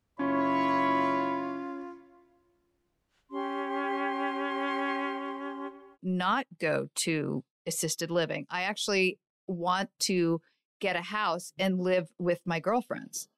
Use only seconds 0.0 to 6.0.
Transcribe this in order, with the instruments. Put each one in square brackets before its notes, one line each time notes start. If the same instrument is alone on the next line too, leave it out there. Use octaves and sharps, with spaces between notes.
[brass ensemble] F#1 E4 C#5 [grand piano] C#4 [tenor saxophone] F4 [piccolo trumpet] B5
[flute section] C#4 G4 C6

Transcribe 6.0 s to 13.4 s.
not go to assisted living. I actually want to get a house and live with my girlfriends